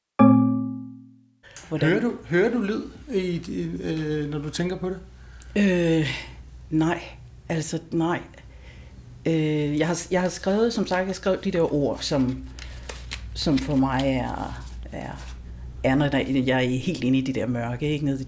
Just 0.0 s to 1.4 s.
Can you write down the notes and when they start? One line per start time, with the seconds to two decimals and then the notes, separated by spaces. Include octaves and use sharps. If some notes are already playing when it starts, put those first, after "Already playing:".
0.19 A#2 A3 C4 C#5 G#5 D6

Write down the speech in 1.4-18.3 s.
Hvordan... Hører, du, hører du lyd, i, i, øh, når du tænker på det? Øh, nej, altså nej. Øh, jeg, har, jeg har skrevet, som sagt, jeg har skrevet de der ord, som, som for mig er, er, er når der, jeg er helt inde i det der mørke, ikke nede i det